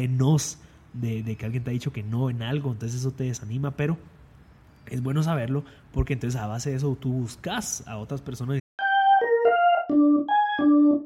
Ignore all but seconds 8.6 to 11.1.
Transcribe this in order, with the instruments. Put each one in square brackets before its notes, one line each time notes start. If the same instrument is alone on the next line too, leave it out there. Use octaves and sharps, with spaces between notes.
[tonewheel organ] G5
A#4
F5
D4
G#5
D4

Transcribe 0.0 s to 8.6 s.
de nos de, de, que alguien te ha dicho que no en algo, entonces eso te desanima, pero es bueno saberlo porque entonces a base de eso tú buscas a otras personas y